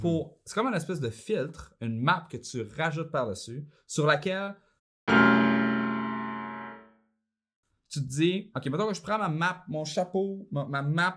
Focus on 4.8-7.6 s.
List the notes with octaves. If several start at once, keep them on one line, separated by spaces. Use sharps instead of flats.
C2 F#2 A3 F6